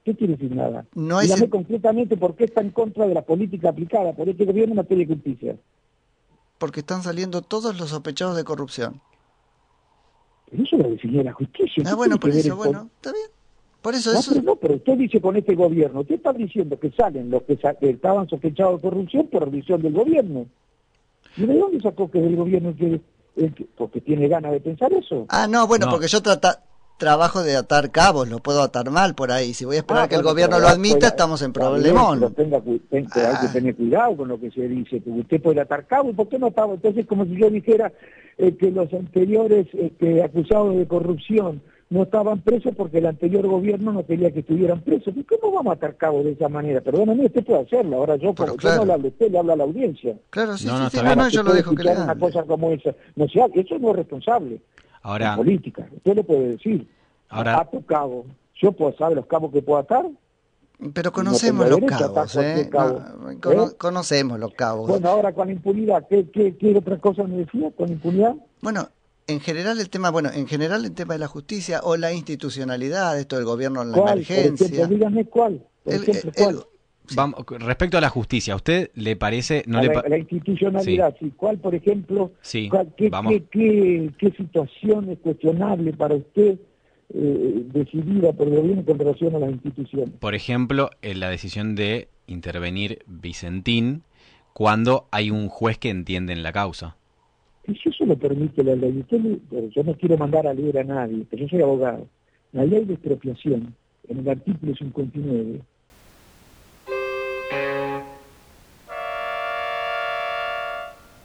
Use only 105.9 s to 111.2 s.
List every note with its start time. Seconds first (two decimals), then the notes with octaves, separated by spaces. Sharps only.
106.88 G4 C5
107.52 C#3 C#5
108.90 A#4 C#5 D5 E5 F5